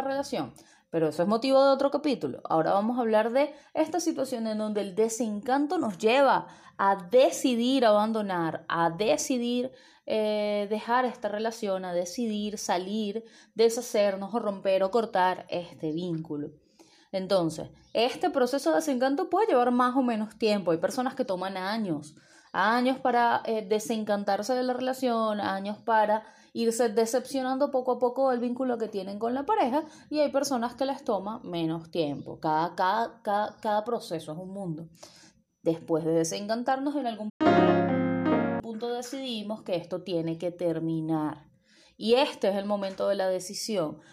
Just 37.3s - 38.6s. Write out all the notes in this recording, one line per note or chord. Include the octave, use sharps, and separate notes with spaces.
D#4
G#2 F3 C#4 F4
D#4 F#4
C#4 F4
C4
D#4
A#3 C#4